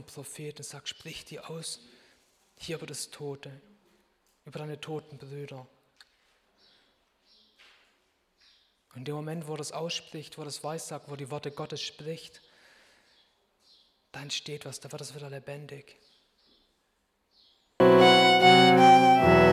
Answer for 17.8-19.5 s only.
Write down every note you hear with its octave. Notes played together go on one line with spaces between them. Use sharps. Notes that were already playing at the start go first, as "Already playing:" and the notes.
Already playing: B2 F#3 C4 E4
F#5
C3 F#3 C4 F#5
G5
E2 B2 F#3 E5